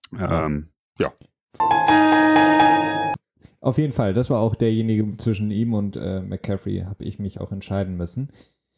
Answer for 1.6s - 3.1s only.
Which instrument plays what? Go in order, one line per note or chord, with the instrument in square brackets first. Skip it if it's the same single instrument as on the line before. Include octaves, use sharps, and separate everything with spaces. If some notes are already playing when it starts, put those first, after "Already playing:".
Already playing: [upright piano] A5 C6
G#5
[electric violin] D#4 [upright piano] G#5
[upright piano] G#5
G#5
G#5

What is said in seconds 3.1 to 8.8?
Auf jeden Fall, das war auch derjenige zwischen ihm und äh, McCaffrey, habe ich mich auch entscheiden müssen.